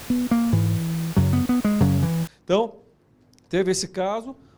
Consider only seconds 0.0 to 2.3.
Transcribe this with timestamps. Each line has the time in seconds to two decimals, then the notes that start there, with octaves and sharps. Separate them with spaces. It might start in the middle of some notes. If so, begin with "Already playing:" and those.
0.10 B3
0.31 A#3
0.52 G#2 E3
1.17 F#2 C#3 F#3
1.33 B3
1.49 B3
1.64 G#3
1.80 F#2 C#3 F#3
2.02 E3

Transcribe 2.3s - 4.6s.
Então, teve esse caso,